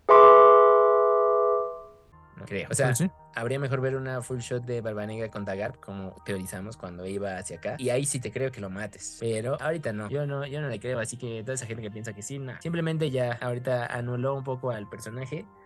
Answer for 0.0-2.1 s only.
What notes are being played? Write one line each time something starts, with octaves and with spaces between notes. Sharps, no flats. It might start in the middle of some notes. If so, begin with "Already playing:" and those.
G#4 B4 E5 C6 D6